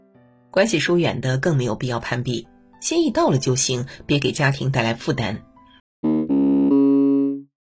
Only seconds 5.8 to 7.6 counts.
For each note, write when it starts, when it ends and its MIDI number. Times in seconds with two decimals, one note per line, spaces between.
6.04 6.21 39
6.29 6.70 37
6.70 7.37 49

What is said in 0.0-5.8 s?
关系疏远的更没有必要攀比，心意到了就行，别给家庭带来负担。